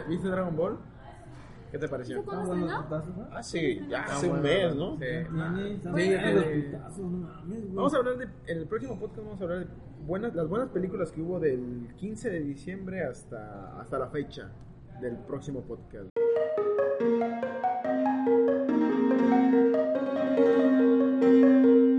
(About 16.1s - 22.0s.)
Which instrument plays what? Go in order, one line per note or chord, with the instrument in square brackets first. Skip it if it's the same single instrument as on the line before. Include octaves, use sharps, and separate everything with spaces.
[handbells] A#4
D#5
G#4
C#5
[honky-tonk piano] A#3 [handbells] A#4
[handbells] F5
C5
F#5
[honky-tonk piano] C4 [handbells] D#5
[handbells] G#5
A#4
C#5
[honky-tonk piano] A#3 [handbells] D#4
[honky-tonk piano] C4
[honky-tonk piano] A#3 [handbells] G#4
[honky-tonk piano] C4 [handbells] C5
[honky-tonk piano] A#3
[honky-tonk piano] C4 [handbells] F#5
[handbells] A#4
D#5
[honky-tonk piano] C#4 [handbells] C5
[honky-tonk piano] C#4
[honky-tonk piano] C4 [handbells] D#5
[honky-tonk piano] C#4
[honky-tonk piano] C#4 [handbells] A#4
[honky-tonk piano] C4
C#4
[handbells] D#5
A#4
C#5
[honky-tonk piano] C4 [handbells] A#4
[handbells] C#5
A#4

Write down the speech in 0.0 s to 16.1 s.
¿Viste Dragon Ball? ¿Qué te pareció? ¿Eso cuándo Ah, bueno. Ah, sí, ya Ah, hace un mes, ¿no? sí. Güey. Vamos a hablar de, en el próximo podcast vamos a hablar de buenas, las buenas películas que hubo del 15 de diciembre hasta, hasta la fecha del próximo podcast,